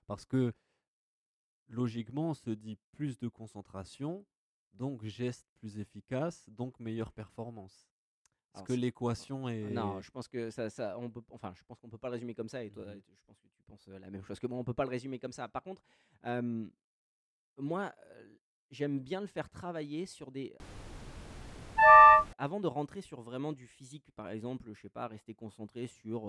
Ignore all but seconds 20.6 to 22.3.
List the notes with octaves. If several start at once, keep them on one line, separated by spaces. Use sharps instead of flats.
D#5 A5 D6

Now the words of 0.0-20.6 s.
Parce que logiquement, on se dit plus de concentration, donc geste plus efficace, donc meilleure performance. Est-ce que l'équation est. Non, je pense que ça, ça on peut, enfin, je pense qu'on peut pas le résumer comme ça. Et toi, Mhm. je pense que tu penses la même chose que moi. On peut pas le résumer comme ça. Par contre, euh, moi, euh, j'aime bien le faire travailler sur des.